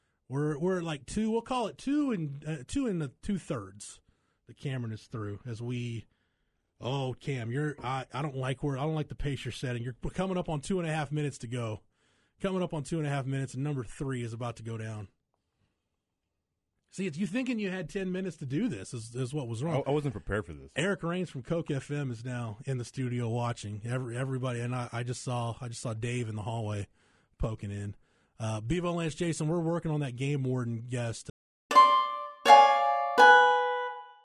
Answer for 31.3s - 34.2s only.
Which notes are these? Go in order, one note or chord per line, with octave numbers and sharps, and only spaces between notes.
D5 C6
C#5 D5 F5 G#5
B4 G#5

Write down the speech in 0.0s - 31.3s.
We're we're at like two. We'll call it two and uh, two and the two thirds. The Cameron is through as we. Oh, Cam, you're. I, I don't like where I don't like the pace you're setting. You're coming up on two and a half minutes to go. Coming up on two and a half minutes, and number three is about to go down. See, it's you thinking you had ten minutes to do this is, is what was I, wrong. I wasn't prepared for this. Eric Rains from KOKE FM is now in the studio watching. Every everybody and I, I just saw I just saw Dave in the hallway poking in. Uh, Bevo Lance Jason, we're working on that game warden guest.